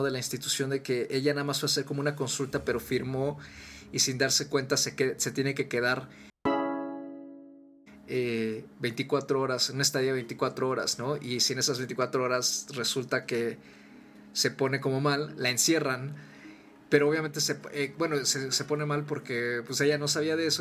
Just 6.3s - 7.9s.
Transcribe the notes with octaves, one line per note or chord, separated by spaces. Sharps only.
C#4 E4 G#4 B5 E6